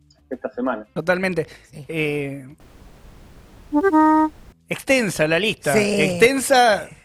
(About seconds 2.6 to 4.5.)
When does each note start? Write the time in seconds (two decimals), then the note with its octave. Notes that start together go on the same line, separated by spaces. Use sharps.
3.72 D4
3.82 G4
3.91 D#4